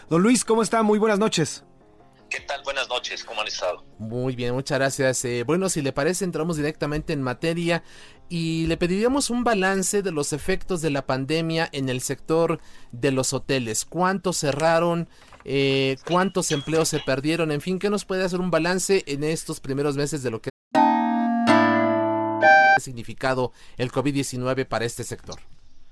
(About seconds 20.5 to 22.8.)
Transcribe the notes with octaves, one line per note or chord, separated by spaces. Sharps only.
A#3 C#4 D#4 A5
A2 D4 E4
D#5 G5